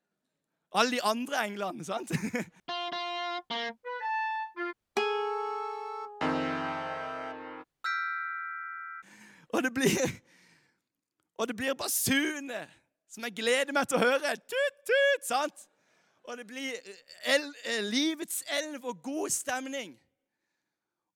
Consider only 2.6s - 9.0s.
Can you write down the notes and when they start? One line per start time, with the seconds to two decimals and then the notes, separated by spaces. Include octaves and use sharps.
2.69 F4
2.93 F4
3.51 A#3
3.85 B4
4.01 A5
4.57 F4
4.97 G#4 A4 C#6 E6
6.21 F2 D#3 C4 E5 G5
7.84 E6 F6 G6 B6 D7